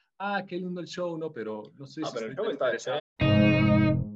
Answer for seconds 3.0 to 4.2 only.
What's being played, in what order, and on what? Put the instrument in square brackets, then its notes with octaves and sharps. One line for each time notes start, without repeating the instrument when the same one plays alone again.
[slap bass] F1 [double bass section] G#2 [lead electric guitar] D#4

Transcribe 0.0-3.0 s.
ah, qué lindo el show, ¿no? Pero no sé No, si pero el show estaba interesado.